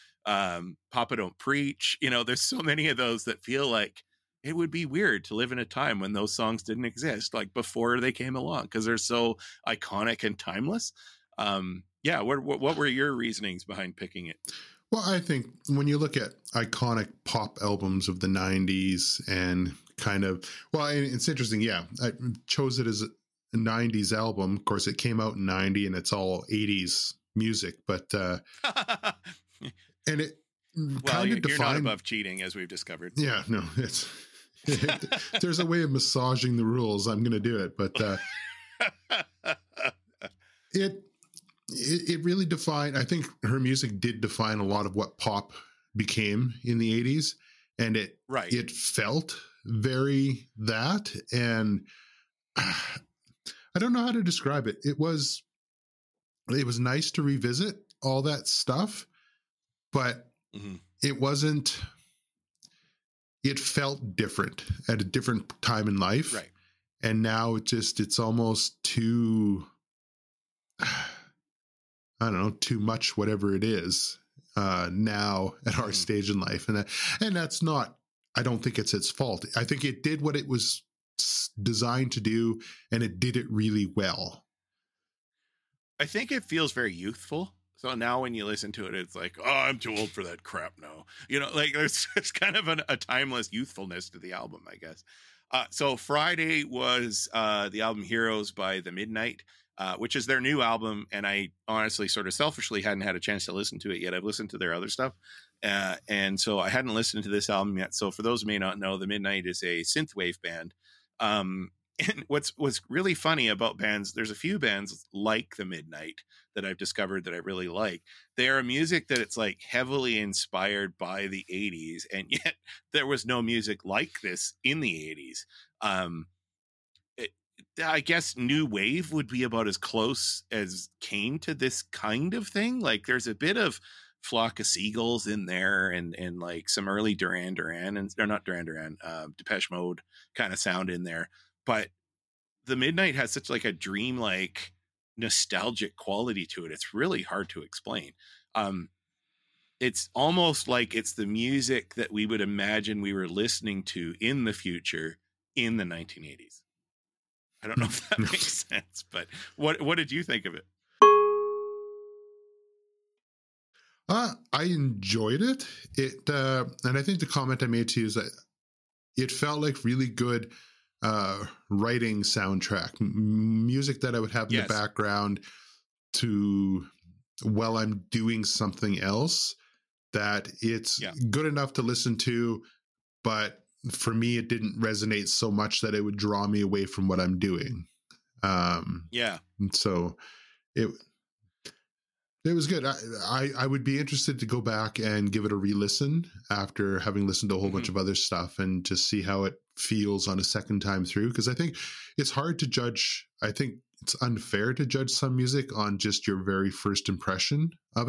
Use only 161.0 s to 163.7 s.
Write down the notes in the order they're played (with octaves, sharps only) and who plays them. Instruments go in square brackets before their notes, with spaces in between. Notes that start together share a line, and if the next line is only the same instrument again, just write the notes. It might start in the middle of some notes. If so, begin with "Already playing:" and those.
[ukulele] G#4 [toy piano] C#6